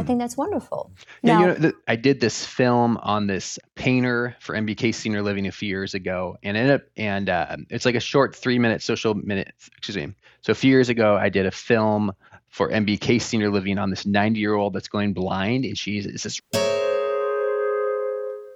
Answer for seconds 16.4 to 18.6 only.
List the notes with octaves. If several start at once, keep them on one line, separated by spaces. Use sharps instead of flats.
G#4 A#4 C5 C#5 E5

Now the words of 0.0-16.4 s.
I mm-hmm. think that's wonderful. Yeah, now, you know, the, I did this film on this painter for MBK Senior Living a few years ago, and ended up, and uh, it's like a short three minute social minute. Excuse me. So a few years ago, I did a film for MBK Senior Living on this 90 year old that's going blind, and she's this